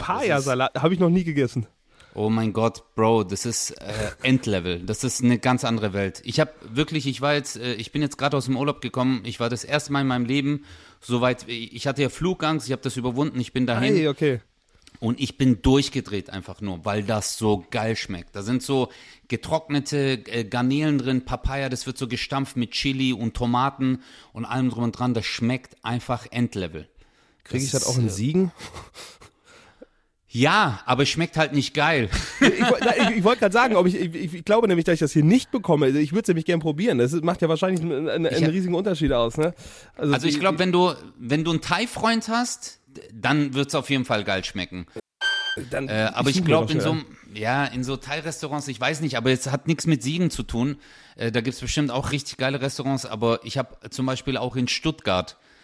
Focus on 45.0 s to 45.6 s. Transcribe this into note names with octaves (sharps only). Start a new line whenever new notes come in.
G6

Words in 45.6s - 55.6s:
Dann, äh, aber ich glaube in so ja in so Thai-Restaurants, ich weiß nicht, aber es hat nichts mit Siegen zu tun. Äh, da gibt's bestimmt auch richtig geile Restaurants. Aber ich habe zum Beispiel auch in Stuttgart